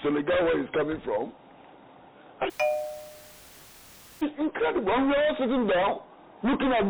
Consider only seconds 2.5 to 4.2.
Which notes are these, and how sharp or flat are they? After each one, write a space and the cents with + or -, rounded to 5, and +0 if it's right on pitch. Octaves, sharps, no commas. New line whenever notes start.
D#5 -45 F#5 +0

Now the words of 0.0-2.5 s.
Senegal where he's coming from? That